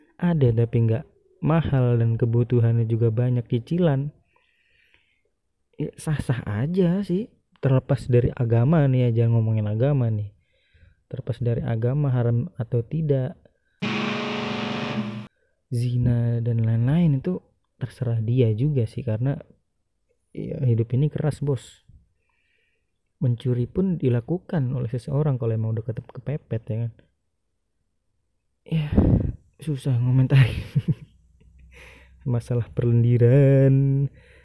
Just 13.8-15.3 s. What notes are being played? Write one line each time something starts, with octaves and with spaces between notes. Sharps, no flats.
A#2 G#3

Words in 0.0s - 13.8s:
ada tapi nggak mahal dan kebutuhannya juga banyak cicilan. Ya, sah-sah aja sih. Terlepas dari agama nih ya jangan ngomongin agama nih. Terlepas dari agama haram atau tidak